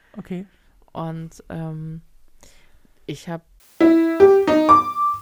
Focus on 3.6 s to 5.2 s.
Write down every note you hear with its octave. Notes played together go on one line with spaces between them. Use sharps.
E4
G4
D#4
D6